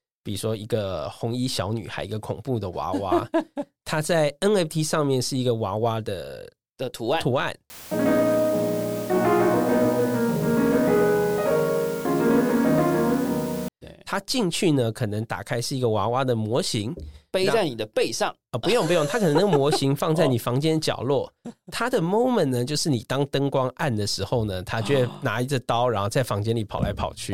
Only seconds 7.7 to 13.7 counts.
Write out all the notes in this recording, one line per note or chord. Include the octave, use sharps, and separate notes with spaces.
A#1 A#2 G#3 D#4
C#4
B3 D#4
A#1 A#2 G#3
B1 A#2 F#3 D#4 F#4
F4 G#4
D#4 F#4
B3 D#4
B1 A#2 F#3 B3 D#4
B3 D#4
B3
A#3
F1 D#2 D#3 G#3
A#3
A#3 C#4
B3 D#4
F1 D#2 D#3 G#3 G#4 B4
D#5
F2 D#3 G#3 A#4 C#5
F2 D#3 G#3 C#4 F4
A#3
C#4
B3
A#3 C#4
D#2 D#3 F#3 B3 D#4
C#4 F4
A#3 C#4
B3
D#2 D#3 F#3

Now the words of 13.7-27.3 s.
对，它进去呢，可能打开是一个娃娃的模型，背在你的背上啊，不用不用，它可能那个模型放在你房间角落。它的 moment 呢，就是你当灯光暗的时候呢，它就会拿一只刀，然后在房间里跑来跑去。